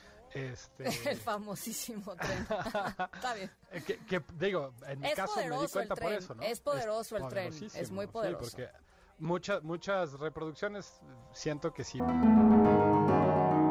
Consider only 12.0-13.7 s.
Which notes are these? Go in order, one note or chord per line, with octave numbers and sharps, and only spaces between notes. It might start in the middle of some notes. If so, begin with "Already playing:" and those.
Already playing: E2 E3
E4
A3
G#2
G#2
D#3
D#3
D#3
F#2
F#2
F#3
D#4